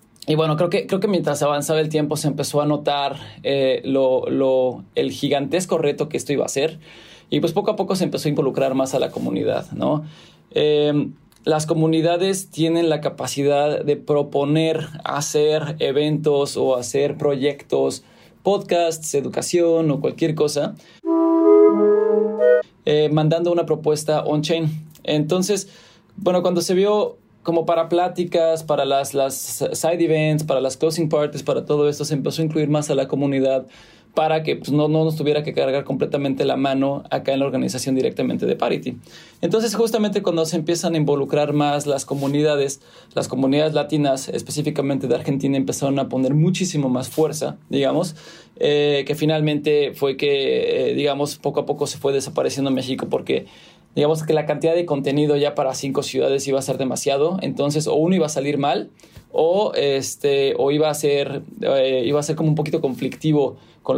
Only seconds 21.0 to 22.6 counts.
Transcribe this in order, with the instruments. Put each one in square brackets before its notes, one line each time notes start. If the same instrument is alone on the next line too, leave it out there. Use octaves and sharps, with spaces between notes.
[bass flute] E4 [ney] G4
[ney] G#4
G#3
[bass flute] A4
[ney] B4 [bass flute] D#5